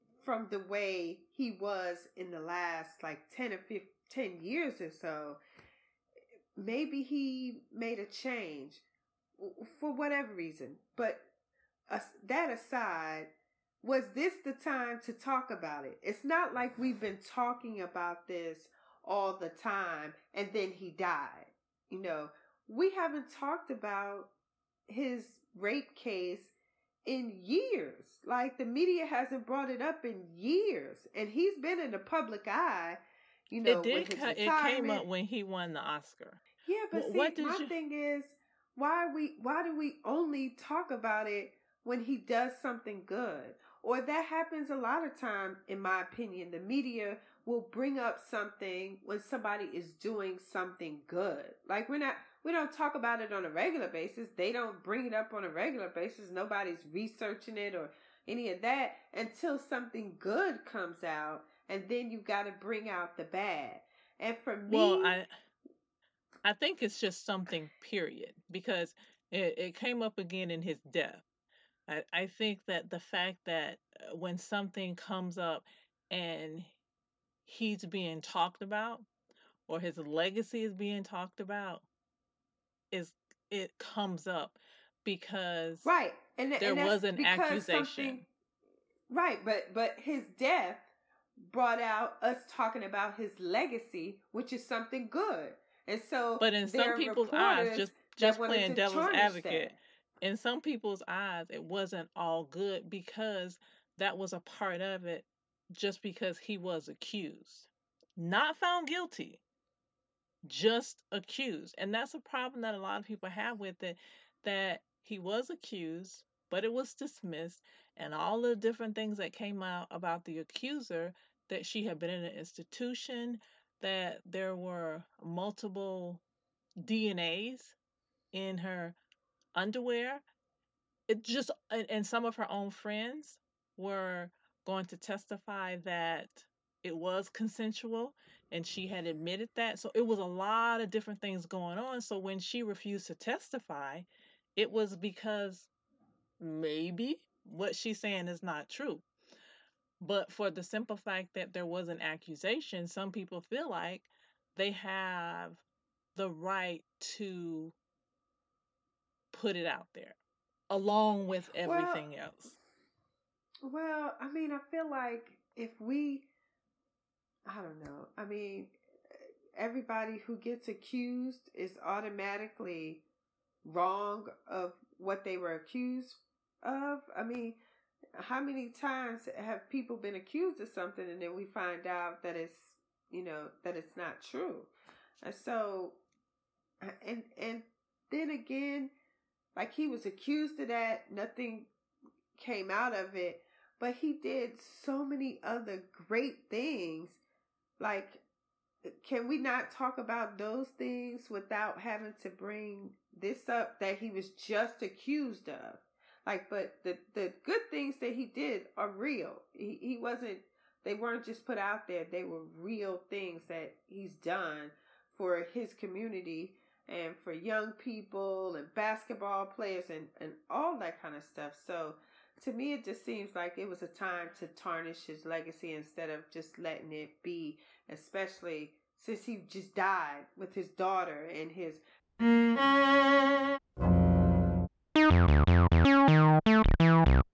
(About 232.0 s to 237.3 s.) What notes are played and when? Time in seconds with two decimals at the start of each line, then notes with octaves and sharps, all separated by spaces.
232.21 A#3
232.58 C#4
233.77 B1 F2
234.96 D#4
235.10 F2
235.28 D2
235.47 F2
235.72 E2
235.85 C#4
236.08 D#3
236.46 A3
236.64 D1
236.80 E3
237.06 C2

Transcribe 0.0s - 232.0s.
from the way he was in the last like 10 or 15, 10 years or so, maybe he made a change for whatever reason. But uh, that aside, was this the time to talk about it? It's not like we've been talking about this all the time and then he died. You know, we haven't talked about his rape case in years. Like the media hasn't brought it up in years and he's been in the public eye, you know, it did. with his co- It came up when he won the Oscar. Yeah, but Wh- see, my you- thing is, why we why do we only talk about it when he does something good? Or that happens a lot of time, in my opinion. The media will bring up something when somebody is doing something good. Like we're not we don't talk about it on a regular basis. They don't bring it up on a regular basis. Nobody's researching it or any of that until something good comes out, and then you got to bring out the bad. And for me, Well, I I think it's just something period because it, it came up again in his death. I, I think that the fact that uh, when something comes up and he's being talked about or his legacy is being talked about is it comes up because right and there and was an accusation right but but his death brought out us talking about his legacy which is something good and so but in some people's eyes just just playing devil's advocate that in some people's eyes it wasn't all good because that was a part of it just because he was accused not found guilty just accused. And that's a problem that a lot of people have with it that he was accused, but it was dismissed, and all the different things that came out about the accuser that she had been in an institution, that there were multiple DNAs in her underwear. It just, and, some of her own friends were going to testify that it was consensual and she had admitted that. So it was a lot of different things going on. So when she refused to testify, it was because maybe what she's saying is not true. But for the simple fact that there was an accusation, some people feel like they have the right to put it out there along with well everything else. well i mean i feel like if we i don't know i mean everybody who gets accused is automatically wrong of what they were accused of i mean how many times have people been accused of something and then we find out that it's you know that it's not true? And so and and then again like he was accused of that. Nothing came out of it. But he did so many other great things. Like can we not talk about those things without having to bring this up that he was just accused of like but the the good things that he did are real. He, he wasn't they weren't just put out there. They were real things that he's done for his community and for young people and basketball players and and all that kind of stuff. So to me it just seems like it was a time to tarnish his legacy instead of just letting it be especially since he just died with his daughter and his